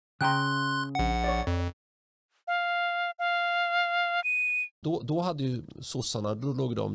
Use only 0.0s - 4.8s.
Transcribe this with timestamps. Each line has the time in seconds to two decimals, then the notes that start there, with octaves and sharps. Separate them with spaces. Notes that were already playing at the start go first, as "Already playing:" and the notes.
0.21 C#3 G5 A#5 C6 F#6
0.95 A#1 F#5
1.24 C#5 D5
1.47 F2
2.48 F5
3.19 F5
4.24 D#7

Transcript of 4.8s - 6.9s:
då, då hade ju sossarna, då låg de